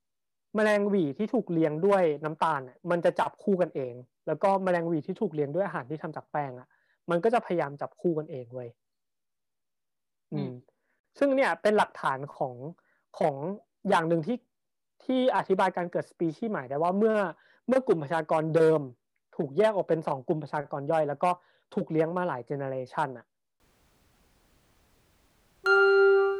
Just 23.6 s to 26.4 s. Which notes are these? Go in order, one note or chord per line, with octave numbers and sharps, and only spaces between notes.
G4 F6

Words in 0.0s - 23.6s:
แมลงหวีที่ถูกเลี้ยงด้วยน้ำตาลมันจะจับคู่กันเองแล้วก็แมลงหวีที่ถูกเลี้ยงด้วยอาหารที่ทำจากแป้งอะมันก็จะพยายามจับคู่กันเองเว้ยอืมซึ่งเนี่ยเป็นหลักฐานของของอย่างหนึ่งที่ที่อธิบายการเกิดสปีชีส์ใหม่ได้ว่าเมื่อเมื่อกลุ่มประชากรเดิมถูกแยกออกเป็นสองกลุ่มประชากรย่อย แล้วก็ถูกเลี้ยงมาหลายเจเนเรชันอะ